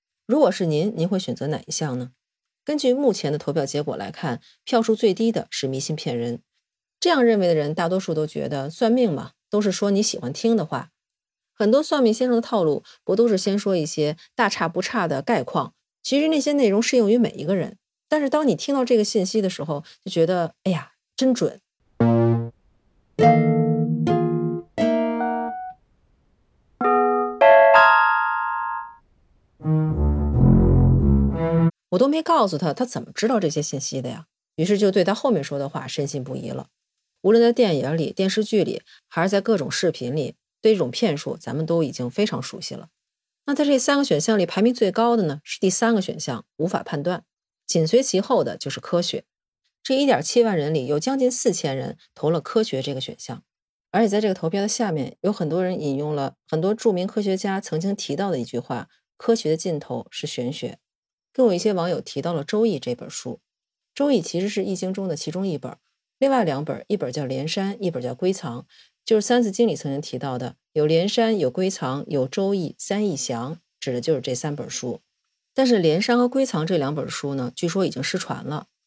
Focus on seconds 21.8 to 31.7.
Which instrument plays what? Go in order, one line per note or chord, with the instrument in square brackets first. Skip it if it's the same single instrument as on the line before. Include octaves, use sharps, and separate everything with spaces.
[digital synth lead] A#2
[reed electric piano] D#3 E3 A#3 [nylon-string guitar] A4 D#5 F5
[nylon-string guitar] F4 G#4
A#3 D#4 E5
[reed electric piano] F#5
[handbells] B3 G#4
C#5 E5 F5 A5
A5 A#5 C6 D#6 F6 G#6
[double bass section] D#3
D2
F1
C#2
E3